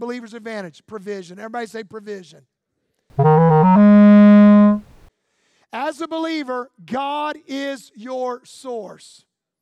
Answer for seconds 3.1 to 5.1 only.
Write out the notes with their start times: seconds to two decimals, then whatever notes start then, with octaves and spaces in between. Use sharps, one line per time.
3.19 C#3
3.24 D#3
3.37 E3
3.50 D#3
3.63 F#3
3.76 G#3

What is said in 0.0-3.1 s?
believer's advantage provision. Everybody say provision.